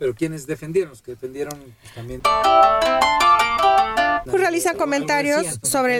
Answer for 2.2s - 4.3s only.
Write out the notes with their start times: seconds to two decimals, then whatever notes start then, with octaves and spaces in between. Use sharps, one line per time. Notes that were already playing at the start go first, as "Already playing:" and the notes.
2.25 A3 D5
2.44 E4 G4
2.63 A3
2.82 C4 E4
3.01 D4 C6
3.20 F4 A4 D6
3.39 A#3 D6
3.58 E4 G4
3.78 A3
3.97 D4 F4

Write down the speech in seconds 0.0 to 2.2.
Pero quienes defendieron, los que defendieron pues, también...